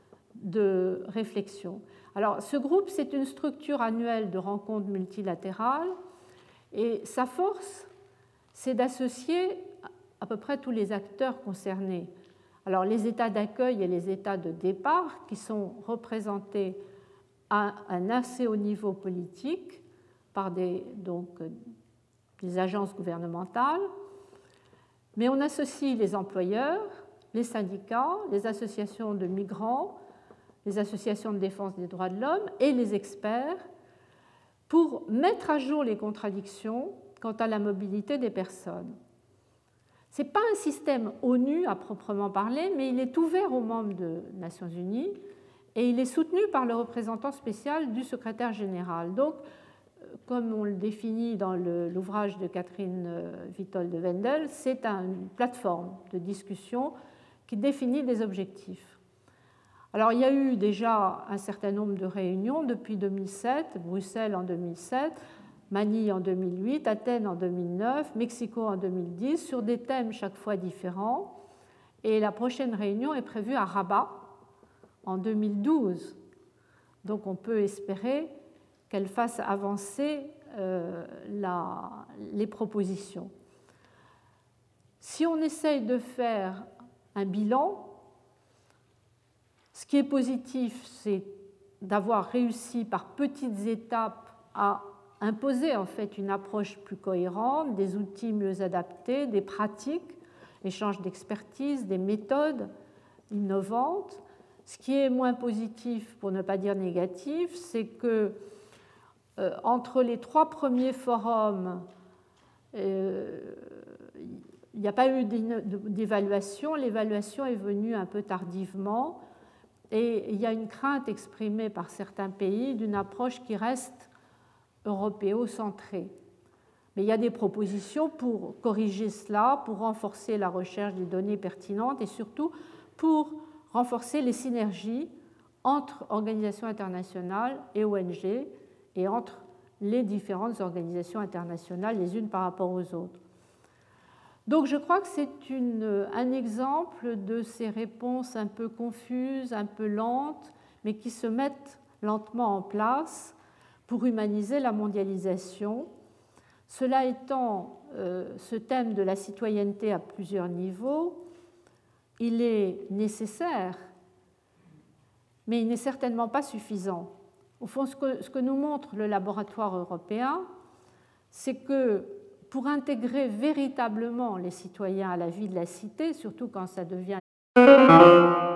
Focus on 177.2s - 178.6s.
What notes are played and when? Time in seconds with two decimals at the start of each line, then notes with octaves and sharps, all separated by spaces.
177.56 B3
177.67 C#4
177.78 C4
177.88 E3
177.99 F3